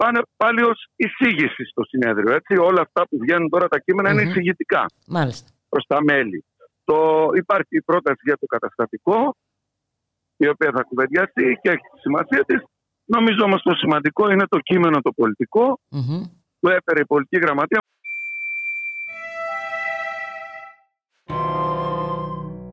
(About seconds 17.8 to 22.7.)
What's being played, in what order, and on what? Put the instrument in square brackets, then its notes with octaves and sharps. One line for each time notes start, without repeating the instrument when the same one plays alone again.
[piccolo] D7
[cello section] E5
[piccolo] G5
[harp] B1 [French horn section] E2 F3 [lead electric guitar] D#3 [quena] C6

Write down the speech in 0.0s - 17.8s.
πάνε πάλι ως εισήγηση στο συνέδριο. Έτσι, όλα αυτά που βγαίνουν τώρα τα κείμενα είναι εισηγητικά προς τα μέλη. Το, υπάρχει η πρόταση για το καταστατικό, η οποία θα κουβεντιαστεί και έχει τη σημασία της. Νομίζω όμως το σημαντικό είναι το κείμενο το πολιτικο που έφερε η πολιτική γραμματεία